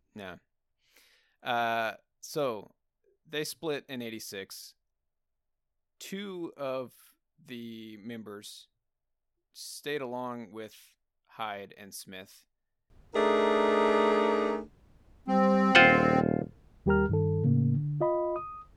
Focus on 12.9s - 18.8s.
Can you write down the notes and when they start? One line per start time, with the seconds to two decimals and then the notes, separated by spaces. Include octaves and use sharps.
13.14 A3 D4 D#4 G#4 A#4
15.28 G3 C4
15.75 D#1 F4 C5 F#5
16.86 D#2 G3 G4 A#4 A#5 F6
17.09 G2 D#3 A4
17.44 A2 C#3 A#3
17.76 D3
18.01 F4 D#5 B5
18.36 D#6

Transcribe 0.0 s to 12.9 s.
Yeah. Uh, so they split in 86. Two of the members stayed along with Hyde and Smith